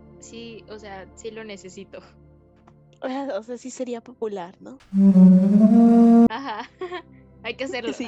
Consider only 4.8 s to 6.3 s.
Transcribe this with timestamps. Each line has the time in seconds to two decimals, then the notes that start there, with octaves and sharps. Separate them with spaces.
4.93 G3
5.13 F#3
5.32 F#3
5.40 G3
5.50 G#3
5.59 A3
5.69 A#3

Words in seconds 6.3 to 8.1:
Ajá. Hay que hacerlo. Sí.